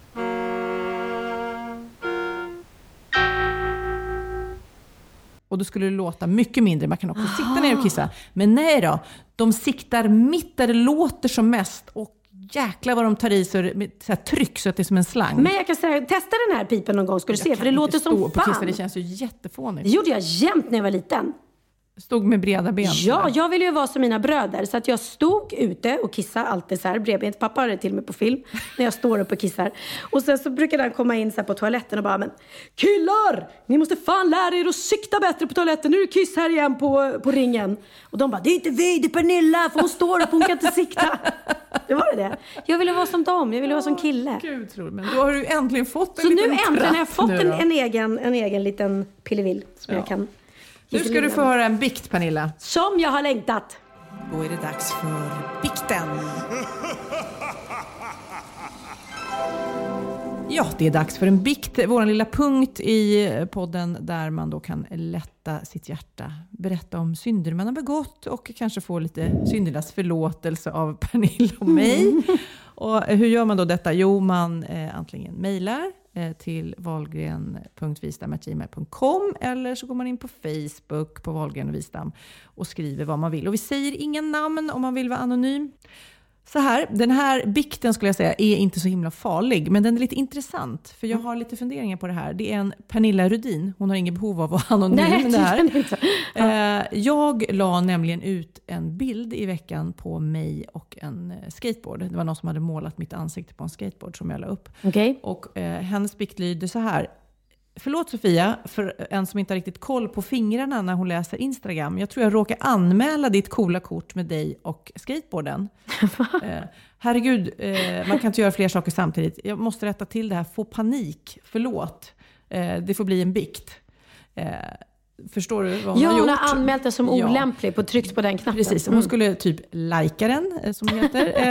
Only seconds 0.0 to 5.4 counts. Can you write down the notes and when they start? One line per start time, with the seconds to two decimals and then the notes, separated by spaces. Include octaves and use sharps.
0.17 F#3 A#3
2.02 F#3 F4 A#4
3.13 A1 F#4 G5 E6 G6 A#6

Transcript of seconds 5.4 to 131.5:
Och då skulle det låta mycket mindre. Man kan också sitta ner och kissa. Men nej då, de siktar mitt där det låter som mest. Och jäklar vad de tar i så det- med så tryck så att det är som en slang. men jag kan säga, testa den här pipen någon gång ska du se. För det låter som och kissa, fan. det känns ju jättefånigt. Det gjorde jag jämt när jag var liten. Stod med breda ben. Ja, jag ville ju vara som mina bröder. Så att jag stod ute och kissade alltid så här bredbent. Pappa har det till och med på film. När jag står upp och kissar. Och sen så brukade han komma in så på toaletten och bara, men killar! Ni måste fan lära er att sikta bättre på toaletten. Nu är det kiss här igen på, på ringen. Och de bara, det är inte vi, det är Pernilla. För hon står upp, hon kan inte sikta. Det var det. Jag ville vara som dem. Jag ville vara som kille. Gud, tror. Men då har du äntligen fått en Så nu liten äntligen har jag fått nu en, en, egen, en egen liten pillevill som jag kan... Nu ska du få höra en bikt, Pernilla. Som jag har längtat. Då är det dags för bikten. Ja, det är dags för en bikt, vår lilla punkt i podden där man då kan lätta sitt hjärta, berätta om synder man har begått och kanske få lite syndernas förlåtelse av Pernilla och mig. Och hur gör man då detta? Jo, man eh, antingen mejlar Eh, till valgren.vistam.gmail.com eller så går man in på Facebook på Valgren och Vistam och skriver vad man vill. Och vi säger inga namn om man vill vara anonym. Så här, den här bikten skulle jag säga är inte så himla farlig, men den är lite intressant. För jag har lite funderingar på det här. Det är en Pernilla Rudin, hon har ingen behov av att vara anonym Nej, det här. inte. Eh, Jag la nämligen ut en bild i veckan på mig och en eh, skateboard. Det var någon som hade målat mitt ansikte på en skateboard som jag la upp. Okej. Och eh, hennes bikt lyder så här. Förlåt Sofia, för en som inte har riktigt koll på fingrarna när hon läser Instagram. Jag tror jag råkar anmäla ditt coola kort med dig och skateboarden. eh, herregud, eh, man kan inte göra fler saker samtidigt. Jag måste rätta till det här. Få panik, förlåt. Eh, det får bli en bikt. Eh, förstår du vad hon Ja, har hon gjort? har anmält det som Ja. olämplig på tryckt på den knappen. Precis, hon skulle typ lajka den, eh, som det heter.